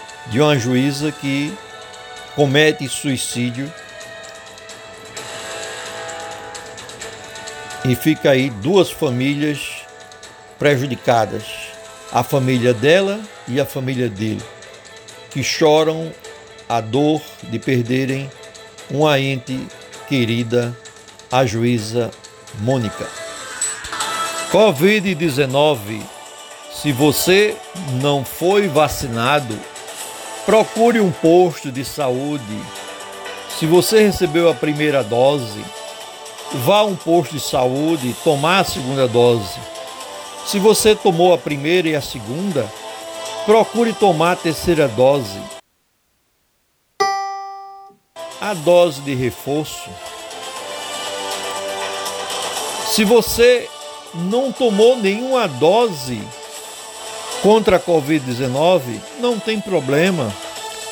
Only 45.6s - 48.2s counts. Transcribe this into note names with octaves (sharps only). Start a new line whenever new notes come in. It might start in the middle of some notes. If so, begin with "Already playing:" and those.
G4